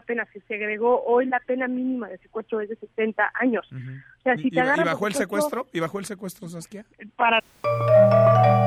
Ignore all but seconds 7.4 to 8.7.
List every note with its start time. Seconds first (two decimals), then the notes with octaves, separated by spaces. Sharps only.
7.64 A#2 D5
7.80 A#2
7.88 D#5
7.95 G3
8.11 A#2 E5
8.27 A#2
8.35 F#5
8.43 G3 D5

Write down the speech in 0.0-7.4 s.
pena, se agregó hoy la pena mínima de secuestro es de 70 años. O sea, si te ¿Y, bajó el secuestro? ¿Y bajó el secuestro, Saskia? Para